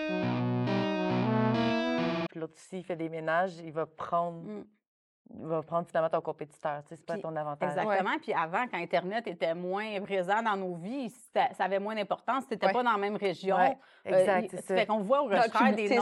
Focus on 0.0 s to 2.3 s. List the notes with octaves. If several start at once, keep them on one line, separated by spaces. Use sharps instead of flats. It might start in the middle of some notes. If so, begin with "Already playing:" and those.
Already playing: D#4
F#3
B2
F#3
G3 D#4
F#3
B2
A3
A#3 E4
B3
F3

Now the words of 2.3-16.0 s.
puis l'autre aussi il fait des ménages, il va prendre, Mm. il va prendre finalement ton compétiteur. Tu sais, c'est pas Puis- ton avantage. Exactement. Puis avant, quand Internet était moins présent dans nos vies, c'était- ça avait moins d'importance. Tu n'étais Ouais. pas dans la même région. Ouais, Euh, exact, c'est Fait qu'on voit au public- des noms.